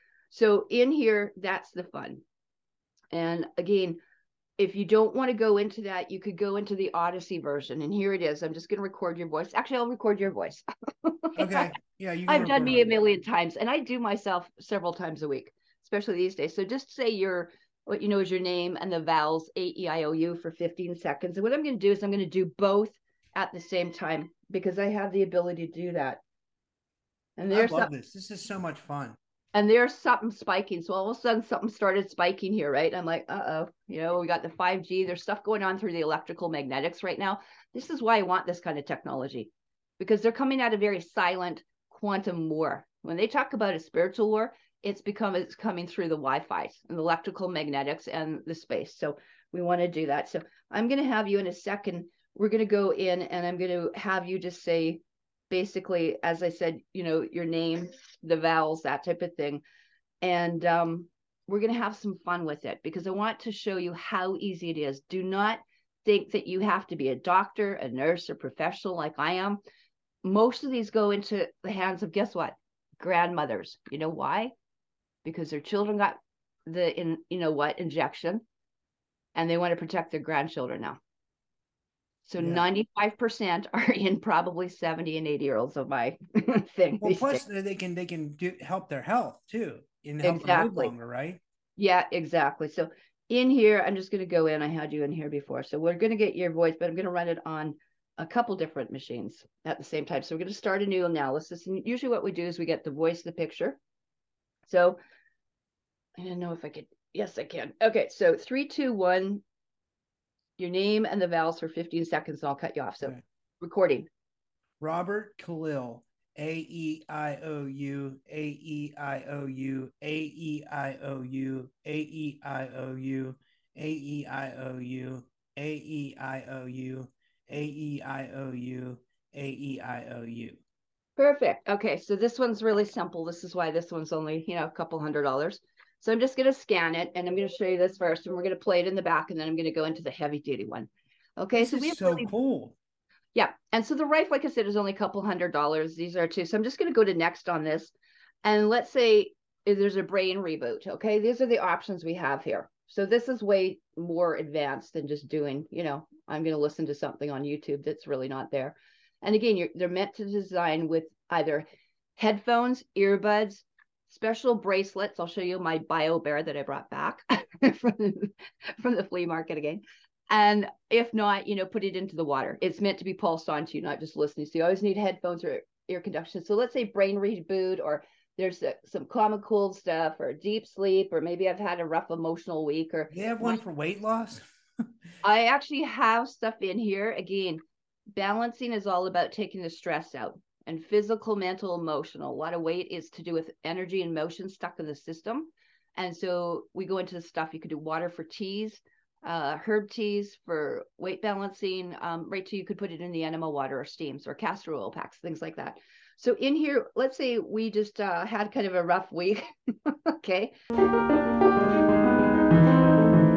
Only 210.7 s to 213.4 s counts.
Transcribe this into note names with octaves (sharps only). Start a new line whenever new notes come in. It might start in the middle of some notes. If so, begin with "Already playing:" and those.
Already playing: A#3
G4
A#4
D4
A#3
G4
G#3
D#4
G#3
B3
G#3
D#4
E3
C4
D#4
A3
E3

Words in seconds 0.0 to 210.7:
So in here, that's the fun. And again, if you don't want to go into that, you could go into the Odyssey version. And here it is. I'm just going to record your voice. Actually, I'll record your voice. okay. Yeah. You. I've done me a million times and I do myself several times a week, especially these days. So just say your, what you know is your name and the vowels A, E, I, O, U for 15 seconds. And what I'm going to do is I'm going to do both at the same time because I have the ability to do that. And there's I love some, this. This is so much fun and there's something spiking. So all of a sudden something started spiking here, right? I'm like, uh-oh, you know, we got the 5G. There's stuff going on through the electrical magnetics right now. This is why I want this kind of technology because they're coming at a very silent quantum war. When they talk about a spiritual war, it's become it's coming through the Wi-Fi and the electrical magnetics and the space. So we want to do that. So I'm going to have you in a second. We're going to go in and I'm going to have you just say basically, as I said, you know, your name, the vowels, that type of thing. And um, we're going to have some fun with it because I want to show you how easy it is. Do not think that you have to be a doctor, a nurse, or professional like I am. Most of these go into the hands of guess what? Grandmothers. You know why? Because their children got the in you know what injection and they want to protect their grandchildren now. So yeah. 95% are in probably 70 and 80 year olds of my thing. Well, plus days. they can they can do help their health too and help exactly. longer, right? Yeah, exactly. So in here, I'm just going to go in. I had you in here before. So we're going to get your voice, but I'm going to run it on a couple different machines at the same time. So we're going to start a new analysis. And usually what we do is we get the voice, the picture. So I don't know if I could. Yes, I can. Okay. So three, two, one, your name and the vowels for 15 seconds, and I'll cut you off. So, okay. recording. Robert Khalil, A E I O U, A E I O U, A E I O U, A E I O U, A E I O U, A E I O U, A E I O U, A E I O U. Perfect. Okay, so this one's really simple. This is why this one's only, you know, a couple hundred dollars. So I'm just going to scan it and I'm going to show you this first and we're going to play it in the back and then I'm going to go into the heavy duty one. Okay, This so we have so really- cool. yeah. And so the rifle, like I said, is only a couple hundred dollars. These are two. So I'm just going to go to next on this. And let's say there's a brain reboot. Okay. These are the options we have here. So this is way more advanced than just doing, you know, I'm going to listen to something on YouTube that's really not there. And again, you're, they're meant to design with either headphones, earbuds, special bracelets. I'll show you my bio bear that I brought back from, the, from the flea market again. And if not, you know, put it into the water. It's meant to be pulsed onto you, not just listening. So you always need headphones or ear conduction. So let's say brain reboot, or there's a, some common cold stuff, or deep sleep, or maybe I've had a rough emotional week, or you have one for weight loss. I actually have stuff in here. Again, balancing is all about taking the stress out and physical, mental, emotional. A lot of weight is to do with energy and motion stuck in the system. And so we go into the stuff. You could do water for teas, uh, herb teas for weight balancing. Um, right too, you could put it in the enema water or steams or castor oil packs, things like that. So in here, let's say we just uh, had kind of a rough week. okay.